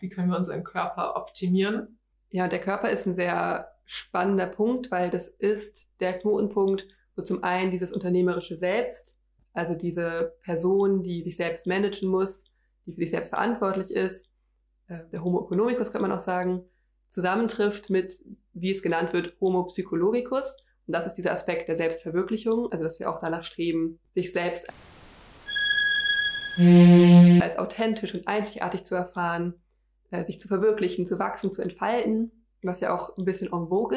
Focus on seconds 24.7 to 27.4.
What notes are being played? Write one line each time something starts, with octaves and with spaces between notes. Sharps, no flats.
G#6
F3